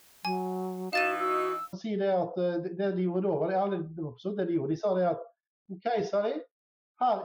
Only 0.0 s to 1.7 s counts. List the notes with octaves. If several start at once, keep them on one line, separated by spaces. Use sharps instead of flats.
F#3 G#5
E3 D#4 F#4 F5 A6 D#7 E7
F#4 E6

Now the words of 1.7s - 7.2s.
si det at eh, det de gjorde da, var det, ærlig, var det de gjorde. De sa det at OK, sa de, her